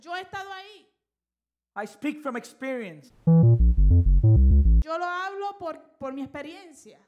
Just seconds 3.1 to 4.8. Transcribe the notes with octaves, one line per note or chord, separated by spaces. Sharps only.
E3
A#2
A#1
G1
F2
F#1
A2
C2
C#2
A1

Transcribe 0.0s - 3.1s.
Yo he estado ahí. I speak from experience.